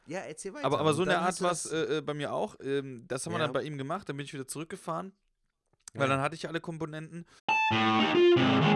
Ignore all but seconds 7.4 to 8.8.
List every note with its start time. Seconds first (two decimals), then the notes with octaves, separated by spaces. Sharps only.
7.49 A5
7.71 A2
7.99 D#4 G4
8.15 F4
8.37 G#2 C3
8.61 D#2 G#3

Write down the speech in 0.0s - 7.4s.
Ja, erzähl weiter. Aber, aber so eine Art war es äh, äh, bei mir auch. Ähm, das haben ja. wir dann bei ihm gemacht, dann bin ich wieder zurückgefahren weil dann hatte ich alle Komponenten